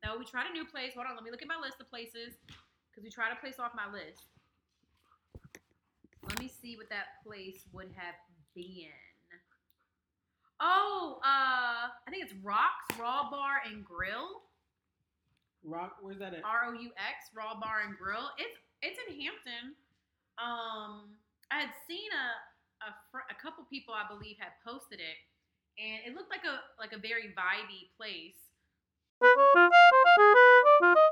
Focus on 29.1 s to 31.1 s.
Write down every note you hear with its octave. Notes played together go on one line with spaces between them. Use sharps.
B4
C#5
F4
F5
C5
F5
G#4
B4
D5
F4
D#5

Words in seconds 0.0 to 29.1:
No, we tried a new place. Hold on, let me look at my list of places because we tried a place off my list. Let me see what that place would have been. Oh, uh, I think it's Rocks Raw Bar and Grill. Rock, where's that at? R O U X Raw Bar and Grill. It's it's in Hampton. Um, I had seen a a, fr- a couple people I believe had posted it, and it looked like a like a very vibey place.